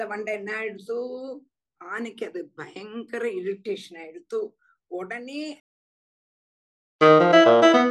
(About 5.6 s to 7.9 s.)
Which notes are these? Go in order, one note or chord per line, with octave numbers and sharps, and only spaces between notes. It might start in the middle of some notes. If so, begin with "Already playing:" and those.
D#3
F3
E4
A#2
E4
B3